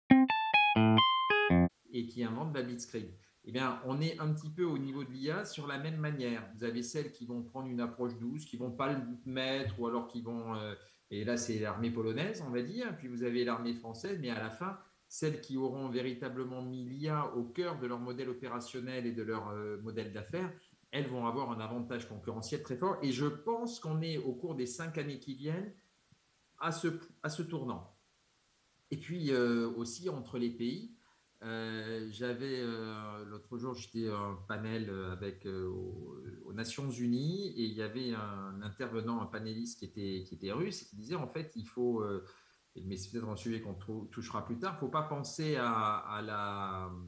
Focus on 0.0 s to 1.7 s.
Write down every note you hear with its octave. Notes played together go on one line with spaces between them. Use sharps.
C4
A5
G#5
A2
C6
G#4
F2